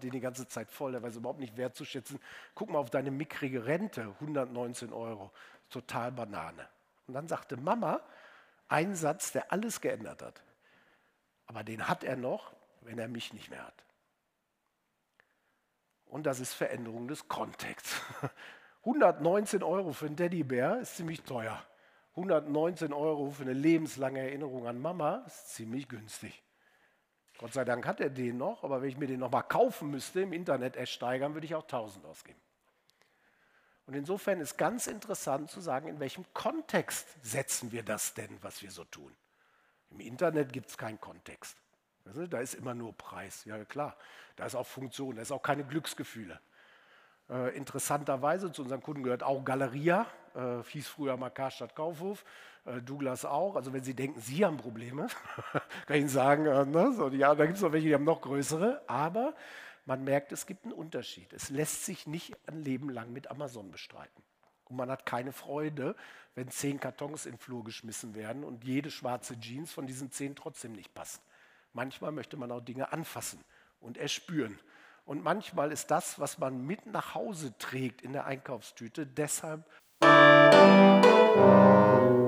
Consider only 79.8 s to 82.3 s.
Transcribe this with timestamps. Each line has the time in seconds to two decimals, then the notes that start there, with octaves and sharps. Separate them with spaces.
80.02 D3 A3 E4 D5
80.52 E3 G3 B3 D4
81.03 A3 B4
81.35 G#2 C3 G3 G#3
81.89 B2